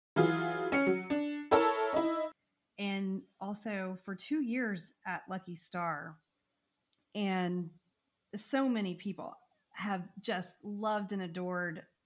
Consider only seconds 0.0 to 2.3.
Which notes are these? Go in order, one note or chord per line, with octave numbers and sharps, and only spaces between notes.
E3 F#3 F4 G#4
C#4 C#7
F#3
D4
E4 A4 A#4 C#5 A5 E6
D#4 E4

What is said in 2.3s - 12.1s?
And also for two years at Lucky Star. And so many people have just loved and adored